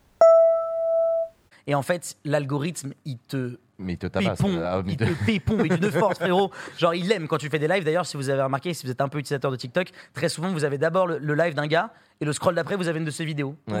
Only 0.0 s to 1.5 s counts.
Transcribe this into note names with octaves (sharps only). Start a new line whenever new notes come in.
E5